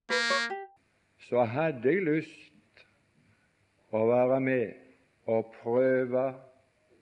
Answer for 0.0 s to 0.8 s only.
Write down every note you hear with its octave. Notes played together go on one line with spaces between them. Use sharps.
A#3 B4
C#5
G4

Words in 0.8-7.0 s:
så hadde jeg lyst å være med og prøve